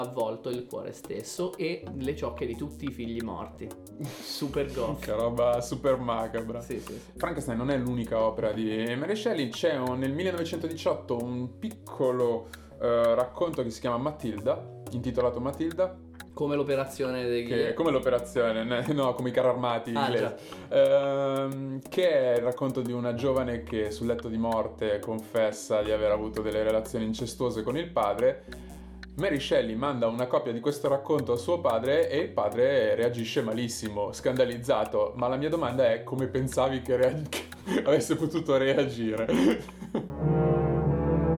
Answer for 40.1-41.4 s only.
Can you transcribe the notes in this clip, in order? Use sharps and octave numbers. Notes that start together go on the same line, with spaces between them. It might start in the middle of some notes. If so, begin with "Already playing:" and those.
Already playing: D2 C#3
D#3 F3
D3 E3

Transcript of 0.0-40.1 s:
avvolto il cuore stesso e le ciocche di tutti i figli morti. Super goth. Che roba super macabra. Sì, sì, sì. Frankenstein non è l'unica opera di Mary Shelley, c'è un- nel 1918 un piccolo eh, racconto che si chiama Matilda, intitolato Matilda, Come l'operazione dei... che come l'operazione, ne- no, come i carri armati Ah, inglesi, Ehm, che è il racconto di una giovane che sul letto di morte confessa di aver avuto delle relazioni incestuose con il padre. Mary Shelley manda una copia di questo racconto a suo padre e il padre reagisce malissimo, scandalizzato. Ma la mia domanda è come pensavi che, rea- che avesse potuto reagire?